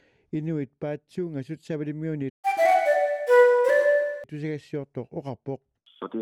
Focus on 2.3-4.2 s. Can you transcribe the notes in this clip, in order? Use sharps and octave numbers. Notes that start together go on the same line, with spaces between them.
G5
E5
F#5
D5
B4
C5
D5